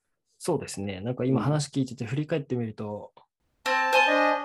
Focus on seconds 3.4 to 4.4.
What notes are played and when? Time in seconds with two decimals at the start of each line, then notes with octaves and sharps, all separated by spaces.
3.66 C4 A5
3.93 C5 G#5 A5 C6
4.08 D4 D#5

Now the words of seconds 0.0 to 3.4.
そうですね。なんか今話聞いてて振り返ってみると、